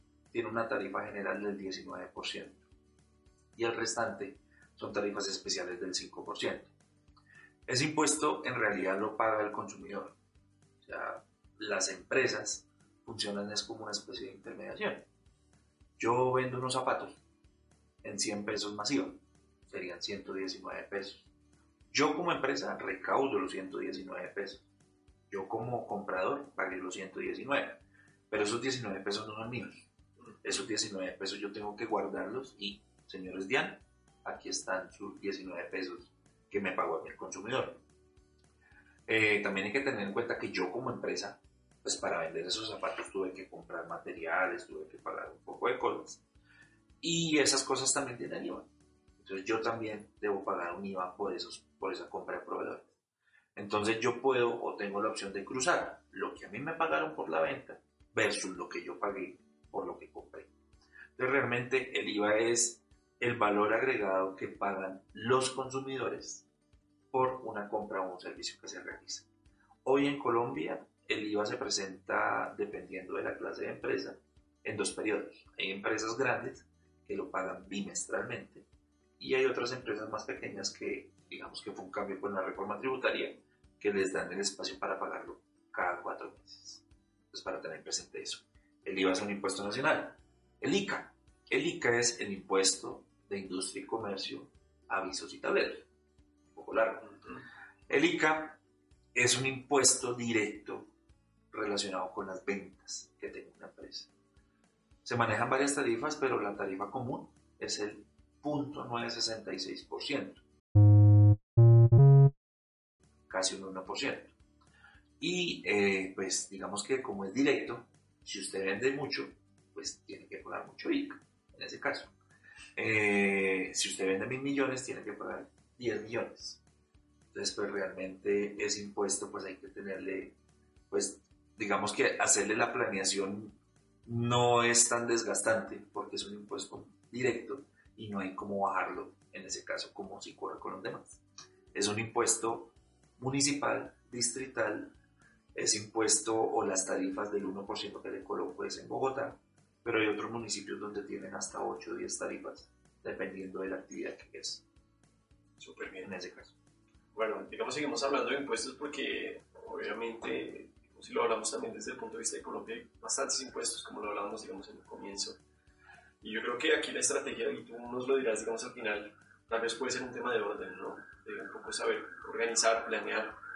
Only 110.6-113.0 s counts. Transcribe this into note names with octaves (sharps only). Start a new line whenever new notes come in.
G#2
A#2
A#2
C#3